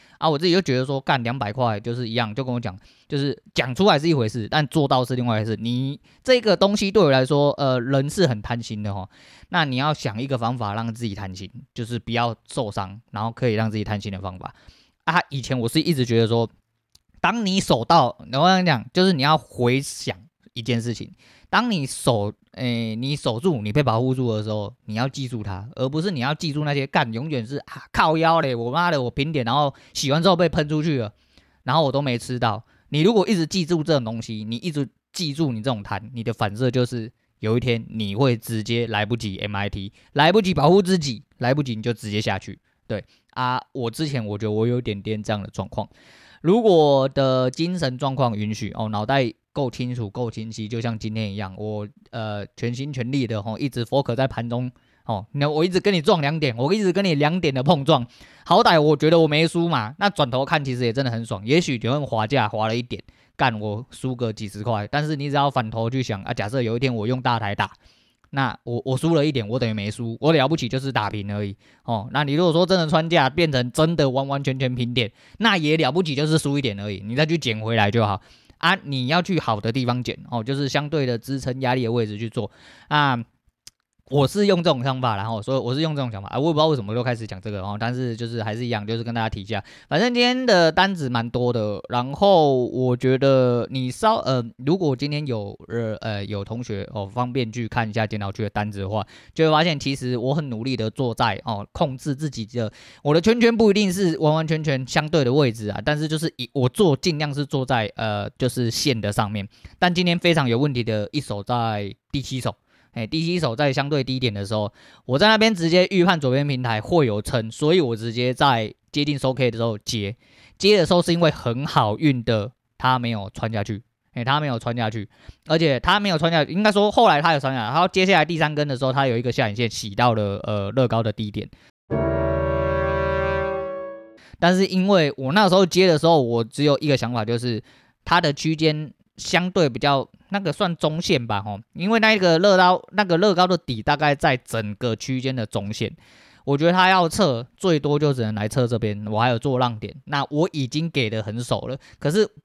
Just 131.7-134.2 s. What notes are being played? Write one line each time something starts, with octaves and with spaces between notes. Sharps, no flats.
D#2 C#3 G3 A3 E4 A#4 C#5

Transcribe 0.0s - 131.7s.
啊。我自己就觉得说干两百块就是一样，就跟我讲，就是讲出来是一回事，但做到是另外一回事。你这个东西对我来说，呃，人是很贪心的哈、哦。那你要想一个方法让自己贪心，就是不要受伤，然后可以让自己贪心的方法啊。以前我是一直觉得说。当你守到，我跟你讲，就是你要回想一件事情。当你守，诶、你守住，你被保护住的时候，你要记住它，而不是你要记住那些干，永远是啊靠腰嘞，我妈的，我平点，然后洗完之后被喷出去了，然后我都没吃到。你如果一直记住这种东西，你一直记住你这种贪，你的反射就是有一天你会直接来不及 MIT，来不及保护自己，来不及你就直接下去。对啊，我之前我觉得我有点点这样的状况。如果的精神状况允许哦，脑袋够清楚、够清晰，就像今天一样，我呃全心全力的吼、哦，一直 focus 在盘中 哦。那我一直跟你撞两点，我一直跟你两点的碰撞，好歹我觉得我没输嘛。那转头看其实也真的很爽，也许有人滑价滑了一点，干我输个几十块，但是你只要反头去想啊，假设有一天我用大台打。那我我输了一点，我等于没输，我了不起就是打平而已哦。那你如果说真的穿价变成真的完完全全平点，那也了不起就是输一点而已，你再去捡回来就好啊。你要去好的地方捡哦，就是相对的支撑压力的位置去做啊。我是用这种想法，然后所以我是用这种想法啊，我也不知道为什么又开始讲这个哦，但是就是还是一样，就是跟大家提一下，反正今天的单子蛮多的，然后我觉得你稍呃，如果今天有呃呃有同学哦方便去看一下电脑区的单子的话，就会发现其实我很努力的坐在哦控制自己的我的圈圈不一定是完完全全相对的位置啊，但是就是以我做尽量是坐在呃就是线的上面，但今天非常有问题的一手在第七手。哎，第七手在相对低点的时候，我在那边直接预判左边平台会有撑，所以我直接在接近收 K 的时候接，接的时候是因为很好运的，它没有穿下去，哎，它没有穿下去，而且它没有穿下去，应该说后来它有穿下来，然后接下来第三根的时候，它有一个下影线洗到了呃乐高的低点，